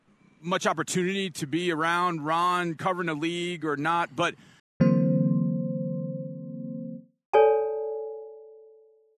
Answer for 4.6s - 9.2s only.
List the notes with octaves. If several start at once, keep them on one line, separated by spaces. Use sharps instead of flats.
D3 E3 F#3 A#3 C4 C5
A4 C#5 D5 G#5 A5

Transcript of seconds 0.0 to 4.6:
much opportunity to be around Ron covering the league or not, but